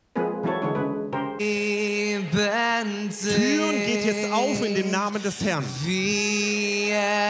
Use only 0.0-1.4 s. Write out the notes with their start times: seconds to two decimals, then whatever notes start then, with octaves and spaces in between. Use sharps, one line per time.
0.16 F3 G#3 A#3 C4 G#4 B4
0.43 E3 F#3 C4 E4 A4 C#5
0.62 D3 E3 G#3 D4 C#5
0.75 C#3 G#3 B4
1.13 C#3 G4 A#4 C5